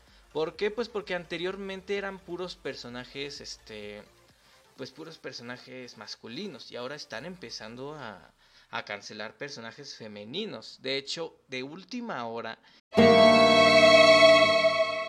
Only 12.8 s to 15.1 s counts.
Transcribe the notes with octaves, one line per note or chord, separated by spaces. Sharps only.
G2 D#3 A#3 E5 C#6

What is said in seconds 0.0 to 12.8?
¿Por qué? Pues porque anteriormente eran puros personajes, este, pues puros personajes masculinos y ahora están empezando a, a cancelar personajes femeninos. De hecho, de última hora,